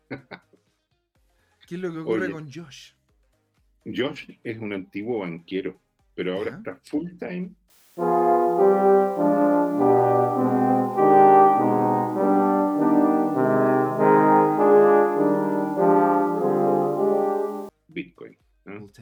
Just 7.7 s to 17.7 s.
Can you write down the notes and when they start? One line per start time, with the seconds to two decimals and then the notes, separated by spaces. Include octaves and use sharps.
7.97 F3 B3 F4 G#4
8.57 G3 C4 G4
9.16 F3 G#3 D4
9.76 B2 B3 D4 G4
10.37 B2 G#3 C4
10.97 D#3 G#3 D4 G4
11.57 B2 G#3 C4 D#4
12.16 G3 B3 D4
12.76 D#3 G3 B3 D4 G4
13.36 C3 D#3 G#3
13.96 D#3 G#3 C4 D#4 G#4
14.56 G#3 D4 F4 G#4
15.16 D#3 G3 D4
15.75 F3 G#3 D4 G4
16.35 D3 G3 C4 F4 G#4
16.96 G#3 D4 G4